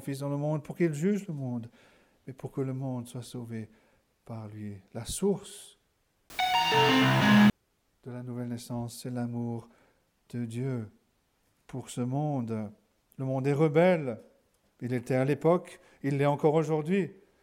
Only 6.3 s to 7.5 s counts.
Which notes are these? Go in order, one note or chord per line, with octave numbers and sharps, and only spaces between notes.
F#5
E2 A#5
C3 A4
C4
C2
B2 G#3